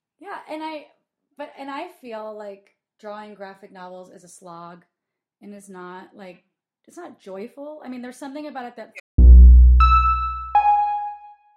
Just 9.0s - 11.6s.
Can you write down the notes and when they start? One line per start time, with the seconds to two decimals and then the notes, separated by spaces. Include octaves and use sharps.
9.18 B1
9.80 E6
10.55 G#5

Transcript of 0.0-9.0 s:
yeah, and I but and I feel like drawing graphic novels is a slog and is not like it's not joyful. I mean, there's something about it that Yeah.